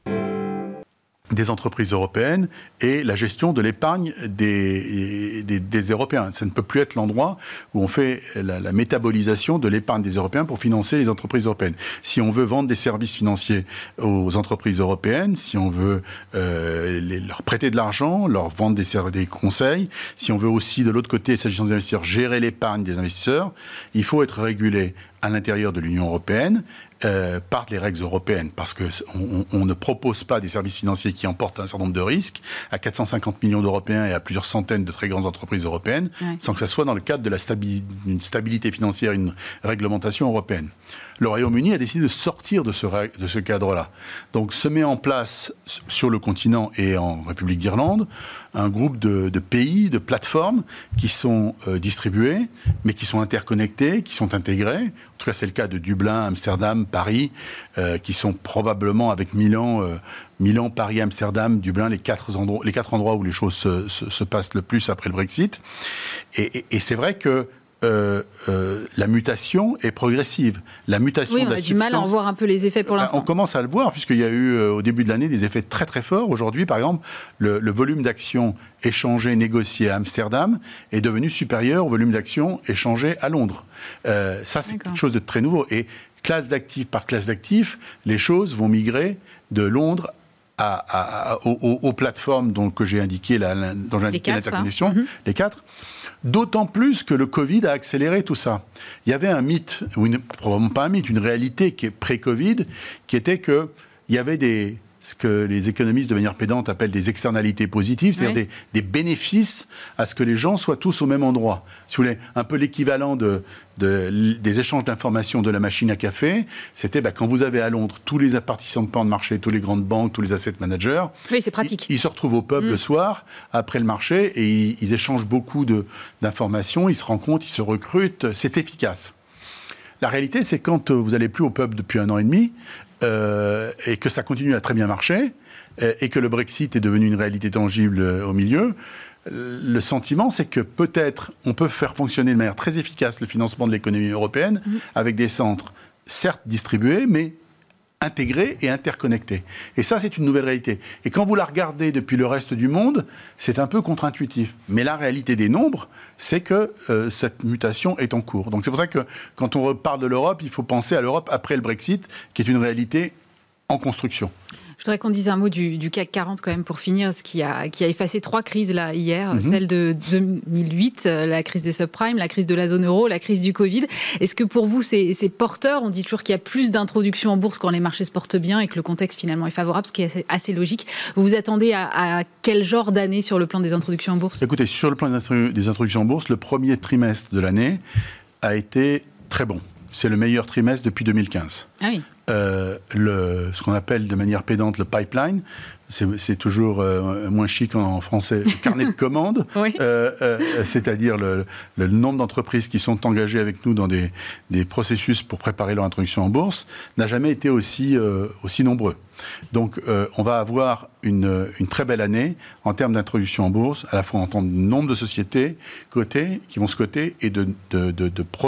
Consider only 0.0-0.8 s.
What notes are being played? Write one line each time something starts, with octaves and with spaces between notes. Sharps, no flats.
D3 G3 E4 G4 C5